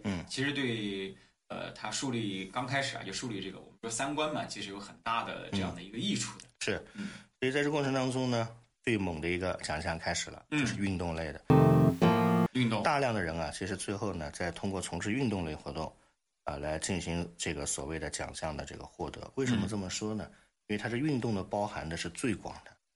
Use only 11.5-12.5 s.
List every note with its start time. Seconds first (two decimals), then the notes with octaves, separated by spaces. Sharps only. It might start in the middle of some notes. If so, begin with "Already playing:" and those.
Already playing: F2 C3 D#3 A3
12.02 A2 F3 A#3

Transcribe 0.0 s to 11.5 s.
嗯其实对呃他树立刚开始啊就树立这个我们说三观嘛，其实有很大的这样的一个益处的。是，所以在这过程当中呢，最猛的一个奖项开始了，就是运动类的。